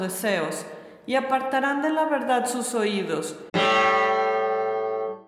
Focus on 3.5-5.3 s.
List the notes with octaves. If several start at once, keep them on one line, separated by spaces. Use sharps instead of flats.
A2 G3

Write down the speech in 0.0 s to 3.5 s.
deseos, y apartarán de la verdad sus oídos,